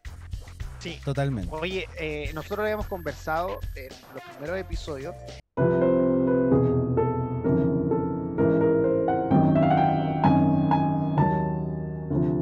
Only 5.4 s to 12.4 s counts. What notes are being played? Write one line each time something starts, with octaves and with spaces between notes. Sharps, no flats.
C2 C3 F3 B4
C5
B4
F1 E2 B2 G#4
A4
G1 F2 C#3 E3 A#4
A4
A1 G#2 E3 A#4
A#4
C5
F#5
G#1 F#2 D#3 F#3 G5
E5
F5
F#5
G5
G#1 F#2 D#3 G#5
G#5
D#2 D#3 F#3 A5
D2 C3 F3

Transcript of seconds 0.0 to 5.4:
Sí. Totalmente. Oye, eh, nosotros habíamos conversado en los primeros episodios